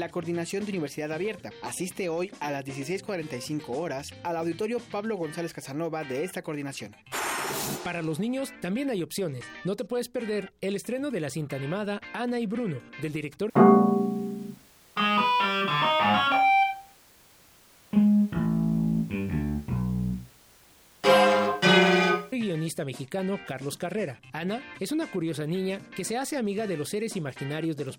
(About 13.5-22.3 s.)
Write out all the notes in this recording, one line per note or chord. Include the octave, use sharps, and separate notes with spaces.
C#3 G3 A3 B3 F#4
G#3
B4
G3
D3
D#4
G#2
C#4
G5
G#3
A1
G2
D2
B1
G2 G#4 C5
F3 G#4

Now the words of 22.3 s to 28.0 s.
y guionista mexicano Carlos Carrera. Ana es una curiosa niña que se hace amiga de los seres imaginarios de los